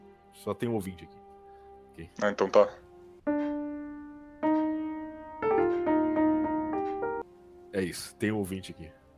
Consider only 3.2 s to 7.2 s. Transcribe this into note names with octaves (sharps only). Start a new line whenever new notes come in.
D4
D#4
A4
G4
F4
D#4
D#4
D#4
G4
A#4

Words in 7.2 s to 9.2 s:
É isso, tem um ouvinte aqui.